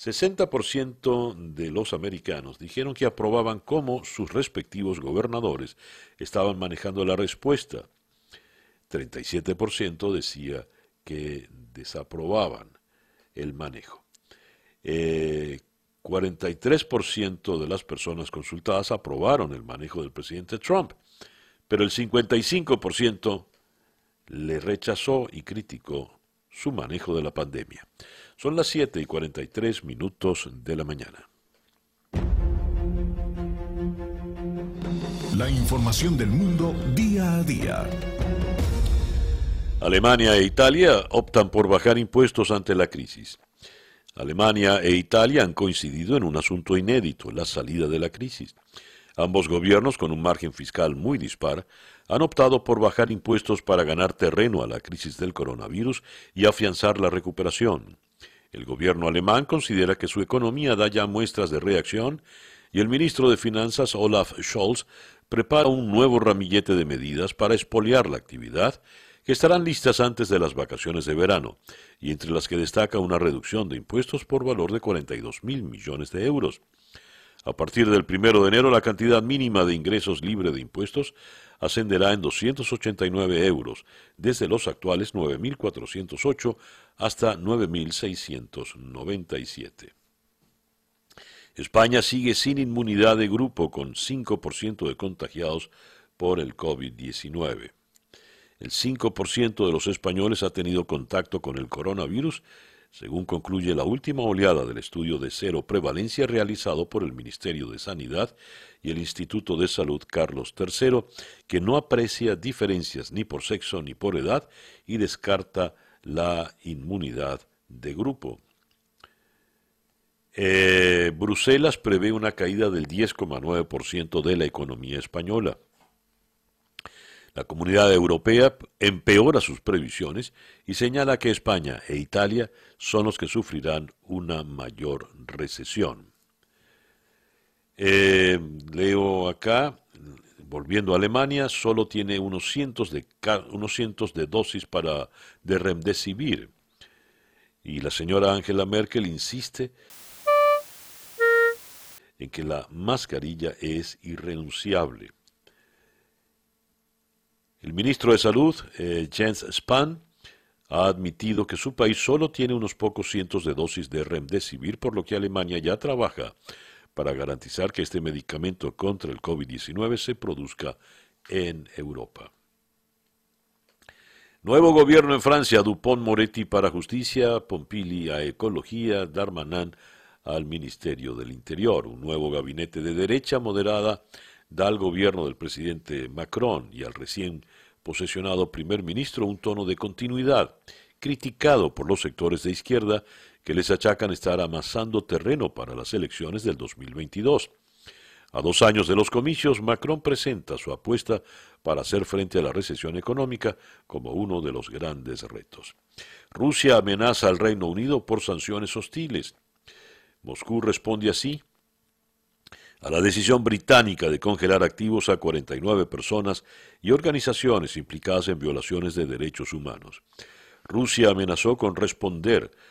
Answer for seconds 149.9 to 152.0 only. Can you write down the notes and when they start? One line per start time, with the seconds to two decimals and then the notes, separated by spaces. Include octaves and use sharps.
150.27 D5
151.20 A#4